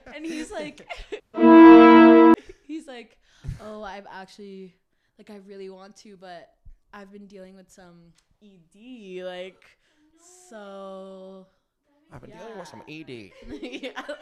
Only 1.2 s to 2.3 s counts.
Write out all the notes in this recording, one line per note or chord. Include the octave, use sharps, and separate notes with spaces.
A#3 E4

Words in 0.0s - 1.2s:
and he's like